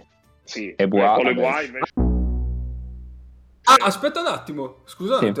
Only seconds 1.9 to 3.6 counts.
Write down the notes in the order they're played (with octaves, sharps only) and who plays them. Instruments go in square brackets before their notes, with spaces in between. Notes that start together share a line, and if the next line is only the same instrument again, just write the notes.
[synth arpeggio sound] B1 B3